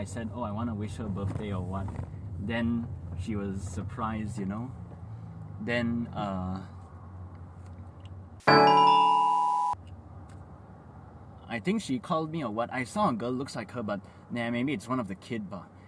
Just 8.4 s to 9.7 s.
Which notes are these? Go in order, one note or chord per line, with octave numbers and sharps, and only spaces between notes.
D3 F#3 A3 C#4 E4 G#5
A5
B5
B5
A#5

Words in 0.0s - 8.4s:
said, oh, I want to wish her birthday or what. Then she was surprised, you know. Then, uh,